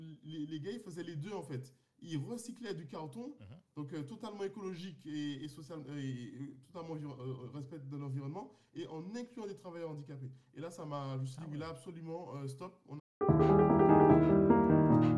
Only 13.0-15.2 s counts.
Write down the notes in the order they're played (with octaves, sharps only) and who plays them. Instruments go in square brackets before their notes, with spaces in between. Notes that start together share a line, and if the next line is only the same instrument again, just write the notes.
[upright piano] G4
[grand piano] D#2 [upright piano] E4
[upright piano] G4
[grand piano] G3 [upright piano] G#4
[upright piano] G4
[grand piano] A#3 [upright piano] E4
[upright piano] G4
[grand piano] D#3 [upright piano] G#4
[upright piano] G4
[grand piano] D#2 [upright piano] E4
[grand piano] G3
A#3
D#3
[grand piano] A#2 [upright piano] D#4